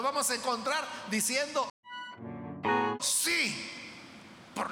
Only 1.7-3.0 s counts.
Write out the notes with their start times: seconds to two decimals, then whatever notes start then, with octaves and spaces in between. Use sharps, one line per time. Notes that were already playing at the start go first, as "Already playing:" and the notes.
1.88 B5 F#6
2.17 F#2 A#2 D3
2.65 A2 B3 F#4 G#4 A#5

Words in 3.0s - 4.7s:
sí. Por